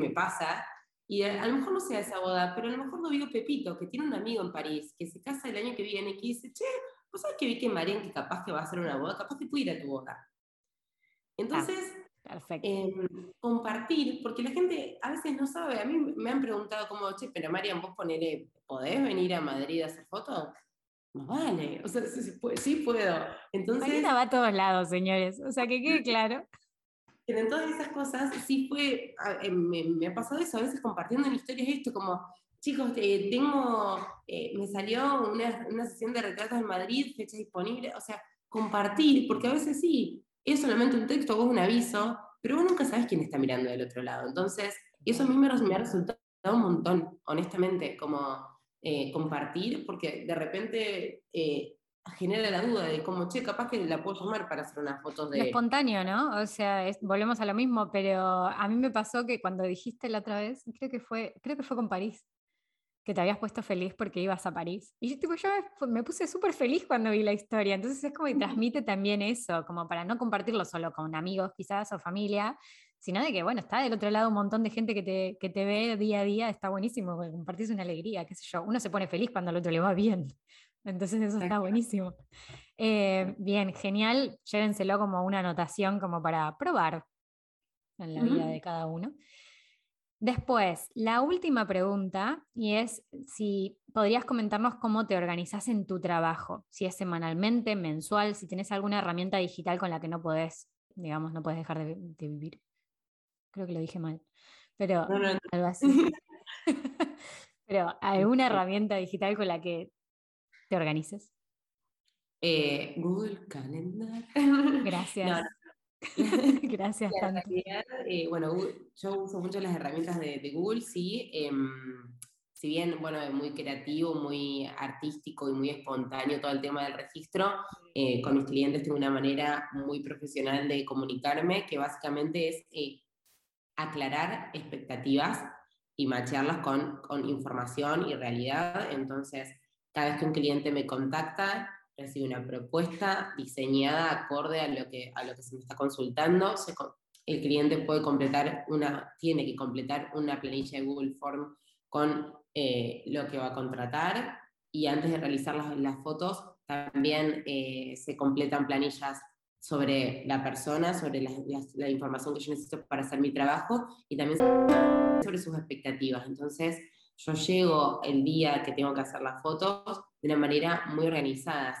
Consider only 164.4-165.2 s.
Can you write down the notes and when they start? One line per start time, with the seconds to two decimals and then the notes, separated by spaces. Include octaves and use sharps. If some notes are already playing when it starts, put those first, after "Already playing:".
Already playing: B2 C4
164.69 A3 D4 E4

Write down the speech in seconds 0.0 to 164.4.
me pasa, y a, lo mejor no sea esa boda, pero a lo mejor lo vio Pepito, que tiene un amigo en París, que se casa el año que viene, que dice, che, ¿vos sabés que vi que Marian, que capaz que va a hacer una boda, capaz que puede ir a tu boda? Entonces, ah, eh, compartir, porque la gente a veces no sabe, a mí me han preguntado como, che, pero Marian, vos ponele, ¿podés venir a Madrid a hacer fotos? Vale, o sea, sí, puedo. Entonces, Marina va a todos lados, señores, o sea, que quede claro. Pero en todas esas cosas sí fue, eh, me, ha pasado eso, a veces compartiendo en historias esto, como, chicos, eh, tengo, eh, me salió una, una, sesión de retratos en Madrid, fecha disponible, o sea, compartir, porque a veces sí, es solamente un texto o un aviso, pero vos nunca sabes quién está mirando del otro lado. Entonces, eso a mí me, me ha resultado un montón, honestamente, como eh, compartir, porque de repente eh, genera la duda de cómo, che, capaz que la puedo llamar para hacer unas fotos de... espontáneo, ¿no? O sea, volvemos a lo mismo, pero a mí me pasó que cuando dijiste la otra vez, creo que fue, creo que fue con París, que te habías puesto feliz porque ibas a París. Y yo, tipo, yo me, puse súper feliz cuando vi la historia, entonces es como que transmite también eso, como para no compartirlo solo con amigos quizás o familia, sino de que, bueno, está del otro lado un montón de gente que te, que te ve día a día, está buenísimo, compartís una alegría, qué sé yo, uno se pone feliz cuando al otro le va bien, entonces eso está buenísimo. Eh, bien, genial, llévenselo como una anotación como para probar en la vida de cada uno. Después, la última pregunta, y es si podrías comentarnos cómo te organizas en tu trabajo, si es semanalmente, mensual, si tienes alguna herramienta digital con la que no podés, digamos, no puedes dejar de, de vivir creo que lo dije mal, pero algo así. pero alguna herramienta digital con la que te organices. Eh, Google Calendar. Gracias. Gracias, eh, bueno, yo uso mucho las herramientas de, Google, sí. Em, si bien, bueno, es muy creativo, muy artístico y muy espontáneo todo el tema del registro, eh, con mis clientes tengo una manera muy profesional de comunicarme, que básicamente es aclarar expectativas y machearlas con, información y realidad. Entonces, cada vez que un cliente me contacta, recibe una propuesta diseñada acorde a lo que, a lo que se me está consultando. el cliente puede completar una, tiene que completar una planilla de Google Form con eh, lo que va a contratar y antes de realizar las, las, fotos también eh, se completan planillas sobre la persona, sobre la, información que yo necesito para hacer mi trabajo y también